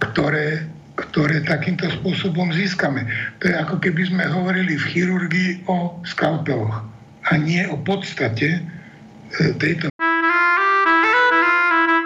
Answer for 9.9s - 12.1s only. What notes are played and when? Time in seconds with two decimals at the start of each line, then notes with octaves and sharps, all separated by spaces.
10.01 E4
10.22 E4
10.29 F4
10.58 G4
10.86 E4
11.04 A4
11.14 B4
11.31 E4
11.42 F4
11.70 E4
11.87 E4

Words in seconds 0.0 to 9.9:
ktoré, ktoré takýmto spôsobom získame. To je ako keby sme hovorili v chirurgii o skalpeloch a nie o podstate e, tejto